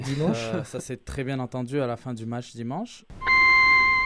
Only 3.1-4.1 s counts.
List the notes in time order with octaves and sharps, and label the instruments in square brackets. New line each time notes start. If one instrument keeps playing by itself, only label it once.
[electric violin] C6 C7